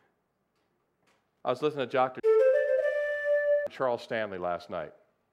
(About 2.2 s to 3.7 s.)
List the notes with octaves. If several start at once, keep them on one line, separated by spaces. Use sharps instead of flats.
A4
C5
D5
C5
D#5
D5